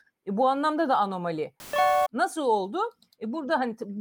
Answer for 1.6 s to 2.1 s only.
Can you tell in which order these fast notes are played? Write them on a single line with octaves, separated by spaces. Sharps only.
D5 C#6 F#5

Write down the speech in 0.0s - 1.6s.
e, bu anlamda da anomali.